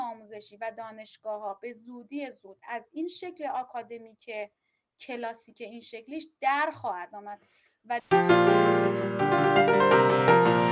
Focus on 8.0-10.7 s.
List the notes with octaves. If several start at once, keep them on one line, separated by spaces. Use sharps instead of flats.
F3 G4
A#2 F4
G#3 G4
A#2
G3
G3
D3 G4
F4
D3
G4
G3 F5
A#4
G3
C5
C3 A#4
C3
F3 A#4
A#2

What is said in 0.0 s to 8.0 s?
آموزشی و دانشگاه ها به زودی زود از این شکل آکادمیک کلاسیک این شکلیش در خواهد آمد. و